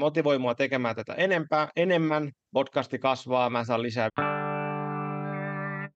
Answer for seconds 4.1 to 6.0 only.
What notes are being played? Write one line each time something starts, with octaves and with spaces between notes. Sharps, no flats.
D3 G3 D4